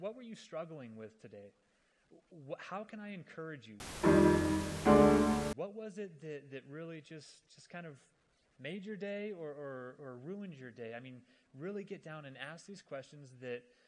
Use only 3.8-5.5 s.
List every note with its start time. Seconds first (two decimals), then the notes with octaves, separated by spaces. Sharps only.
4.03 F2 D#3 G3
4.85 D2 D3 G#3 D4